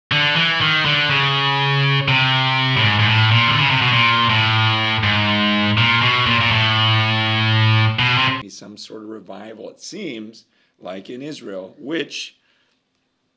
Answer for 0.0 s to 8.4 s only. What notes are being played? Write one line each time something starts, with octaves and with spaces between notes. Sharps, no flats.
D3
E3
D#3
D3
C#3
C3
A2
G#2
G#2
A2
A#2
D3
C#3
C3
B2
A#2
A2
G#2
A#2
B2
A#2
A#2
A2
B2
C3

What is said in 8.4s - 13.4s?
to be some sort of revival, it seems like in Israel, which